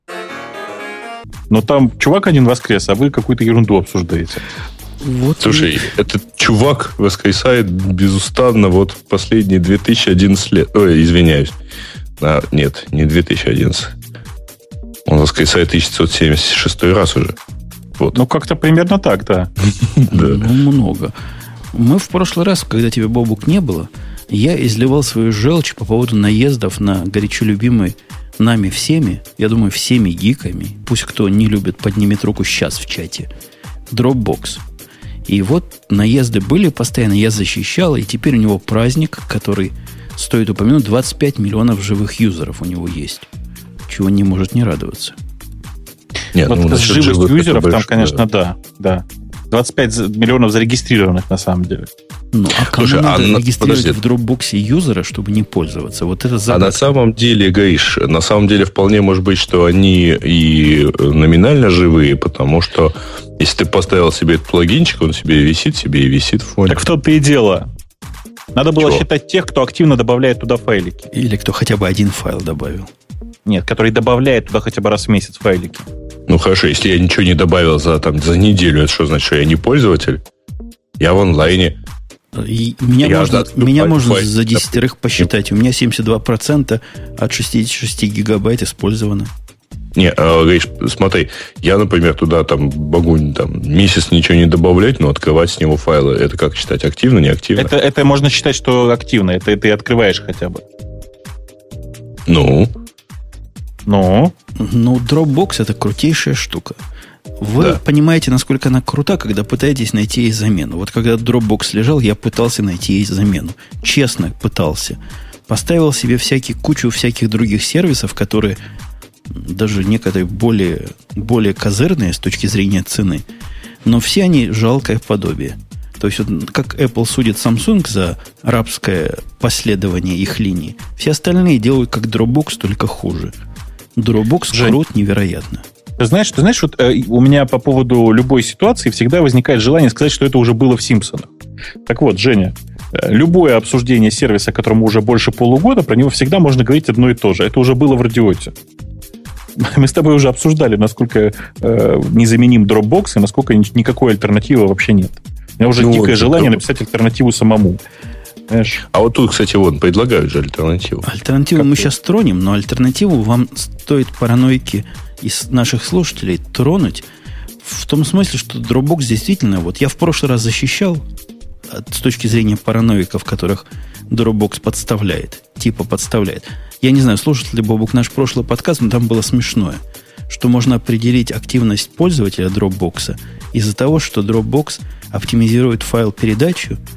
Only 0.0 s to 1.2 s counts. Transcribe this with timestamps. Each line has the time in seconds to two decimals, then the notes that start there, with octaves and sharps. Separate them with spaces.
0.09 F3 F#3 A3
0.29 D#2 A#2 C#4
0.54 F3 G3 A3 D#4 G4 G#4
0.67 G#2 E3
0.79 G#3 C#4 F4
1.02 A#3